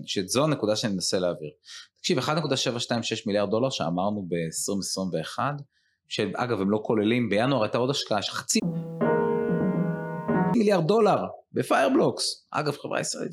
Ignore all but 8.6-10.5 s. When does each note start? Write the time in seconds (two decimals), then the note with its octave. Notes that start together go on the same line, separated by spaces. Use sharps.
8.62 E3
9.01 G#3
9.04 A#3
9.49 E3
9.60 F#3
9.74 E3
10.28 G#3
10.34 E3 F#3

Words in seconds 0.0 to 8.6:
שזו הנקודה שאני מנסה להעביר. תקשיב 1.726 מיליארד דולר שאמרנו ב-2021, שאגב הם לא כוללים, בינואר הייתה עוד השקעה של חצי